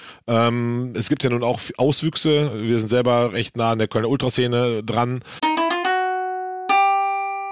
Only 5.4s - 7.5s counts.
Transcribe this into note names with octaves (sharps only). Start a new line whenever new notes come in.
D#4
E4
F4
F#4
G4